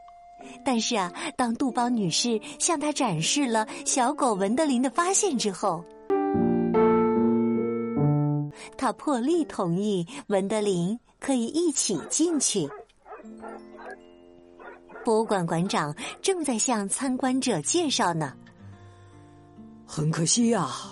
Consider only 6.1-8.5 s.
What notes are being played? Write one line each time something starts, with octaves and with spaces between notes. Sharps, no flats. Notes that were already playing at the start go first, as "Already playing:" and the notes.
Already playing: D4 G4
A#1
A#2 A4
A#2
A#3
D3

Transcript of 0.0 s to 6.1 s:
但是啊，当杜邦女士向他展示了小狗文德林的发现之后，